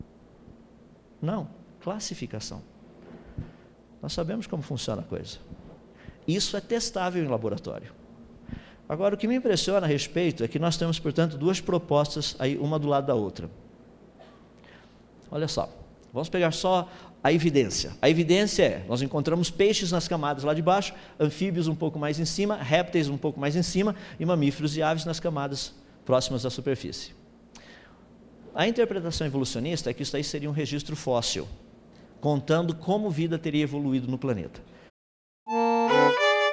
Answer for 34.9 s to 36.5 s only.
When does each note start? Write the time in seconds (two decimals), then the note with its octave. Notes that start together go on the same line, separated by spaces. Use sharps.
35.49 A#3 A5
35.88 D3 C4 A4 B4
36.20 G#4 D5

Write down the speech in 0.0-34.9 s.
Não, classificação. Nós sabemos como funciona a coisa. Isso é testável em laboratório. Agora, o que me impressiona a respeito é que nós temos, portanto, duas propostas aí, uma do lado da outra. Olha só, vamos pegar só a evidência. A evidência é: nós encontramos peixes nas camadas lá de baixo, anfíbios um pouco mais em cima, répteis um pouco mais em cima e mamíferos e aves nas camadas próximas da superfície. A interpretação evolucionista é que isso aí seria um registro fóssil, contando como vida teria evoluído no planeta.